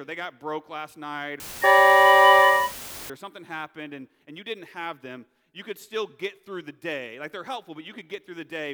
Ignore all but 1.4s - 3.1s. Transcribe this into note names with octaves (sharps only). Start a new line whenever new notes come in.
G4 C#5 D5 A#5 B5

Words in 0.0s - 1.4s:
or they got broke last night